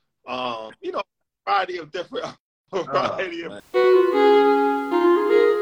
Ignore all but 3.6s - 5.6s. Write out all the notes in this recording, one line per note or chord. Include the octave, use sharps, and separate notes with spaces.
F#4 B4
F4
C#4 G#4
D#4 F4
F4
G#4
G#4 A#4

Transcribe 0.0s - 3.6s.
Um, you know, variety of different, a variety of man.